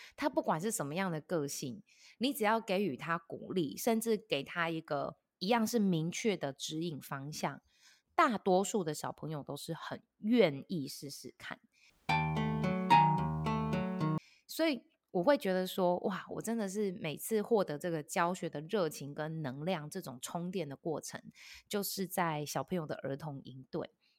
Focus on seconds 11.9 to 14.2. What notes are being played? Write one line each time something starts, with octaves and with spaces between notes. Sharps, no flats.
D#2 G5 A5
A3
F#3
D#3 G#5 A#5
D#2
A3
F#3
D#3